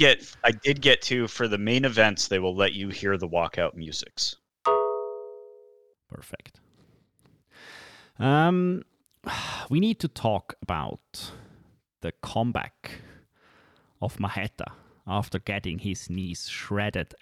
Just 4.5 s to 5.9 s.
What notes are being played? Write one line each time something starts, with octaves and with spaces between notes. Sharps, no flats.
G#4 B4 E5 A#5 C#6 D#6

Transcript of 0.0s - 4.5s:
get, I did get to for the main events. They will let you hear the walkout musics.